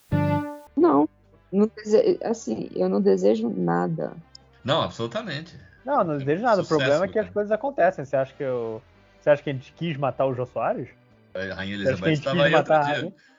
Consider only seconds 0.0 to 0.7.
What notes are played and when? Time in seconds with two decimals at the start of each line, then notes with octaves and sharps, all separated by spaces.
0.12 G2 D3 F3 D4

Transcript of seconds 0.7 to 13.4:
não, não dese- assim, eu não desejo nada. Não, absolutamente. Não, não desejo nada. Sucesso, o problema é que cara. as coisas acontecem. Você acha que eu. Você acha que a gente quis matar o Jô Soares? A Rainha Elizabeth gente estava quis aí outro dia.